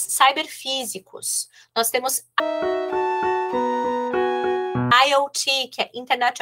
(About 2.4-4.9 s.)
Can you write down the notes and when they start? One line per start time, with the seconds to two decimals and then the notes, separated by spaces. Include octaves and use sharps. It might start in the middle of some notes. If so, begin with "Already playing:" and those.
Already playing: D#4 E5
2.62 F#4
2.92 F#4 A5
3.23 F#4
3.53 B3 A#5
3.84 B3
4.13 F#4 G#5
4.44 F#4
4.75 B2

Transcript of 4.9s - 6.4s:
IoT, que é Internet